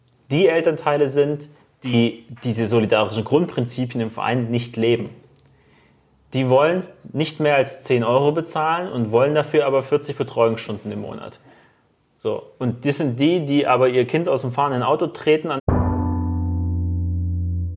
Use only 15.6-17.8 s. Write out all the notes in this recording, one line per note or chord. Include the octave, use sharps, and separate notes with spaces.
F2 B3 C4 D4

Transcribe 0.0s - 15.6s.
die Elternteile sind, die diese solidarischen Grundprinzipien im Verein nicht leben. Die wollen nicht mehr als 10 Euro bezahlen und wollen dafür aber 40 Betreuungsstunden im Monat. So, und das sind die, die aber ihr Kind aus dem fahrenden Auto treten an